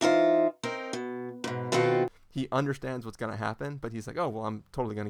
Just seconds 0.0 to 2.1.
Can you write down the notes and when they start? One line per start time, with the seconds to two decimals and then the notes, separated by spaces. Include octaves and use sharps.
0.01 E3 D#4 F4 C5
0.63 C4 D#4 A#4
0.93 B2
1.44 G#2 B2
1.72 B2 D#3 C4 F4 F#4 A4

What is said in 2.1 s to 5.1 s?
he understands what's going to happen, but he's like, oh well, I'm totally going to